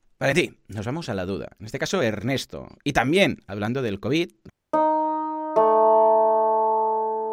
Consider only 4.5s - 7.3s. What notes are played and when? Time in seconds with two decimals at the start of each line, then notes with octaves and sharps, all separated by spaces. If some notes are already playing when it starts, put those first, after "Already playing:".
4.73 D#4
5.56 A3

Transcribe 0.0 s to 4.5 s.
para ti, nos vamos a la duda. En este caso, Ernesto. Y también, hablando del COVID,